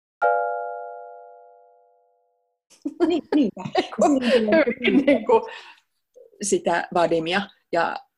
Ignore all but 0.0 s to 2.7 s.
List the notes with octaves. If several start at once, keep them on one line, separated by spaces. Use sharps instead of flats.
B4 D5 F5 G#5 F6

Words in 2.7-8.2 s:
Niin, niinpä. niin kuin... Sitä Vadimia. Ja